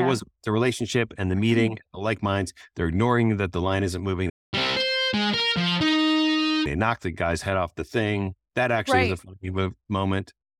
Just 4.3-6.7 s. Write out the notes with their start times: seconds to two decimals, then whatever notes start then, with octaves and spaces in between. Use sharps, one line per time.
4.54 G3 C4
4.76 C5
5.14 G#3
5.34 A#4
5.57 F3
5.81 D#4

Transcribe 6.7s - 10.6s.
They knock the guy's head off the thing. That actually was a funny mo- moment.